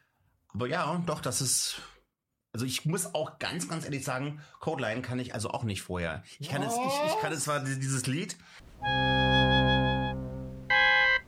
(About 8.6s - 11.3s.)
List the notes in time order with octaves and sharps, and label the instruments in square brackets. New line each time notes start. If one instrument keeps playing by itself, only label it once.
[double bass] C2 C3 [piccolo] G#5
[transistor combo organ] C5 B5 [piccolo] G#5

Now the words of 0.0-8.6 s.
Aber ja, doch, das ist also ich muss auch ganz, ganz ehrlich sagen, Codeline kann ich also auch nicht vorher. Ich kann es, ich, ich kannte zwar dieses Lied,